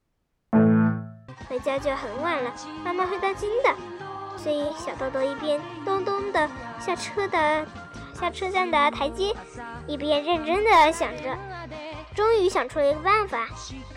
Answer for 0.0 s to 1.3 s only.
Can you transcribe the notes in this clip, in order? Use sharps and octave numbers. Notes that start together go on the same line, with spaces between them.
A2 E3 A3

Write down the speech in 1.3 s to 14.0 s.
回家就很晚了，妈妈会担心的。所以，小豆豆一边咚咚的下车的下车站的台阶，一边认真的想着，终于想出了一个办法。